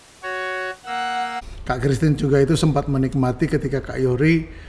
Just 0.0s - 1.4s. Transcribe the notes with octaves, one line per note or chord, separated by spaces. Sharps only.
F#4 C#5
A#3 F#5 E6